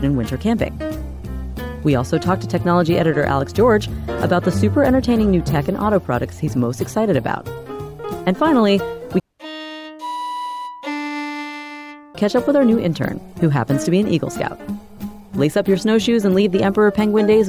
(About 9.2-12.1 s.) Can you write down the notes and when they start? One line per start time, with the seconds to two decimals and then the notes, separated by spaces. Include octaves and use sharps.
9.41 D#4
10.01 B5
10.84 D4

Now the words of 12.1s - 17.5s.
catch up with our new intern, who happens to be an Eagle Scout. Lace up your snowshoes and leave the Emperor Penguin days